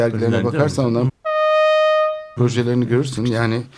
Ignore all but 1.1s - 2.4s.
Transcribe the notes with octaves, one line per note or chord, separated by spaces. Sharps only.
D#5